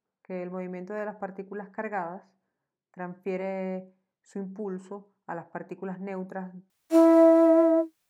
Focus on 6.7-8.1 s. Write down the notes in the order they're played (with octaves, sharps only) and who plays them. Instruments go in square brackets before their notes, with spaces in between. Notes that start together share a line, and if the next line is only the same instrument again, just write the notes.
[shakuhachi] E4 [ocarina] E5